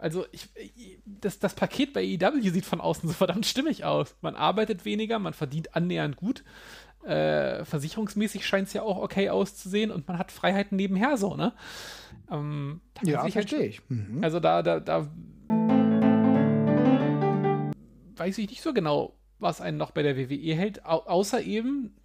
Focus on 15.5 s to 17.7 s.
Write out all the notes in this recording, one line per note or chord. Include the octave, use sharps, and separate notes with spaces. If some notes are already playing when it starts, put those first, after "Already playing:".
Already playing: E3 A3
A2 C4
C#4
A2 C4
C4
D3 C#4
G3 D4
B3
C4
C#4
D3 D4
G4
G3
G4